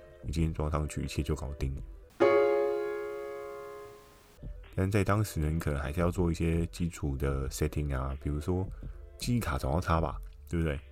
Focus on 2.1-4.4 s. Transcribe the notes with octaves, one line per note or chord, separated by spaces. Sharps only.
F4 G#4 C#5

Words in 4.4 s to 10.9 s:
但在当时呢，你可能还是要做一些基础的 setting 啊，比如说 记忆卡总要插吧，对不对？